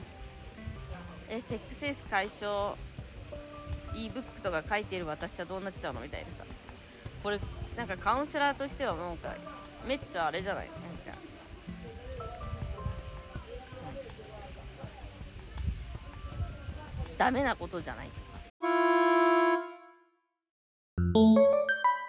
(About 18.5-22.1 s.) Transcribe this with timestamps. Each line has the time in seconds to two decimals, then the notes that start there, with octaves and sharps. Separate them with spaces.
18.63 E4 F4 C#6
20.98 F2
21.15 A3
21.36 C#5
21.53 D5
21.69 G6
21.84 B5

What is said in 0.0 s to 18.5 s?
えセックスレス解消 ebook とか書いてる私はどうなっちゃうのみたいなさ。これなんかカウンセラーとしてはなんかめっちゃあれじゃない？なんかダメなことじゃない？